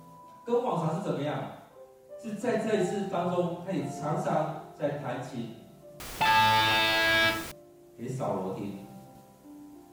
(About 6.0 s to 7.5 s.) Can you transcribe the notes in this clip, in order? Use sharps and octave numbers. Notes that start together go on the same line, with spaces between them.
E4 A5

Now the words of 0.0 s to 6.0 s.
跟往常是怎么样？是在这一次当中，他也常常在弹琴